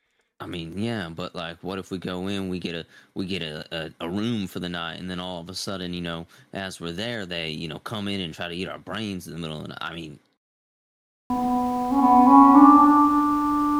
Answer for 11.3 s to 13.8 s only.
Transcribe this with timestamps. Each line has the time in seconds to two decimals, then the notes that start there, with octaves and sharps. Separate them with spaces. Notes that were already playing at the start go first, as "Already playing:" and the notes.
Already playing: B3
11.92 C#4
12.01 B3
12.27 C#4
12.54 D4
12.80 D4